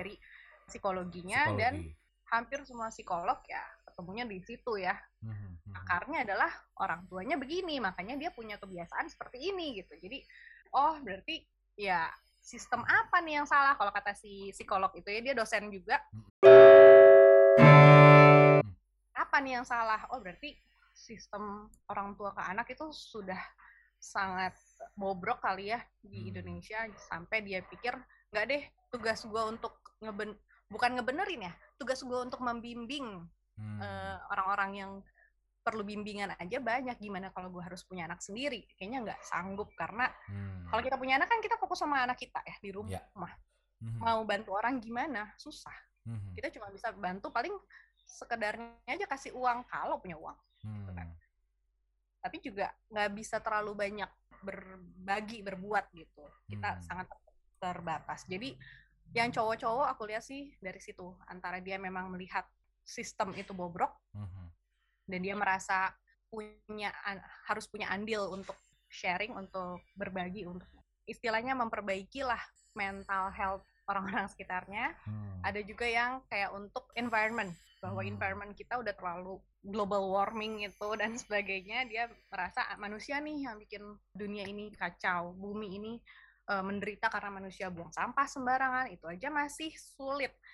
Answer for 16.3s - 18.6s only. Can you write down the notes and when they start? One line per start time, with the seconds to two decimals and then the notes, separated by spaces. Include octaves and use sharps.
16.43 G4 C#5 E5
17.58 D3